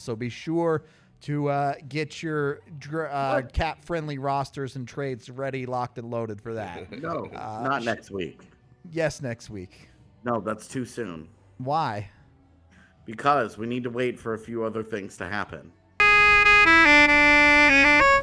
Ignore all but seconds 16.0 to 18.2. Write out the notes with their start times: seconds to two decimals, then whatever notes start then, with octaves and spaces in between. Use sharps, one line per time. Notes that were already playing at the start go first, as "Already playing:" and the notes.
Already playing: G#4
16.45 G#4
16.65 E4
16.86 D4
17.07 D4
17.69 C#4
17.84 D4
18.00 C#5